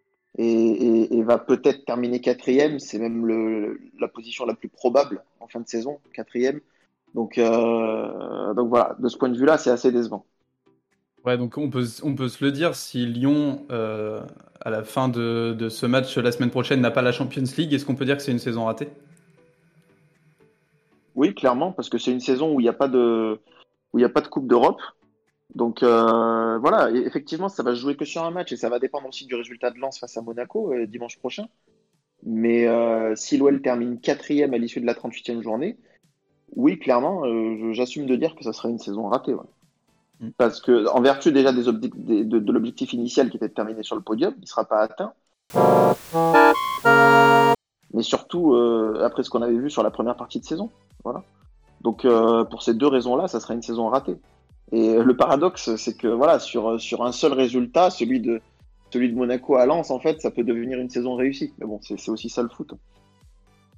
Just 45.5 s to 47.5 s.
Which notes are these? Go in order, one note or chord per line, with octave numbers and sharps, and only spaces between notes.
B2 D3 F3 G3 A#3
E3
D4 E4 A#4 D5 G#5 A5
C6 C#6
C#3 A#3 A#4 A#5 F6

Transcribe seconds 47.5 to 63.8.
Mais surtout, euh, après ce qu'on avait vu sur la première partie de saison. Voilà. Donc, euh, pour ces deux raisons-là, ça sera une saison ratée. Et le paradoxe, c'est que voilà, sur, un seul résultat, celui de, celui de Monaco à Lens, en fait, ça peut devenir une saison réussie. Mais bon, c'est aussi ça le foot.